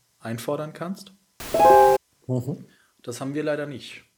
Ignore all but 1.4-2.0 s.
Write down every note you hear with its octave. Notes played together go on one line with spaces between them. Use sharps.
E5
G#5
C5
G4